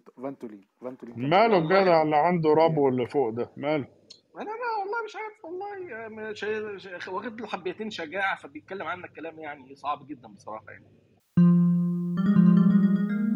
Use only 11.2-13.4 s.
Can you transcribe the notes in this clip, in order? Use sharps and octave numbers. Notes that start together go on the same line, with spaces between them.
F3
G3
G#3
F3
F3
G3
G#3
G#3
G#3
A#3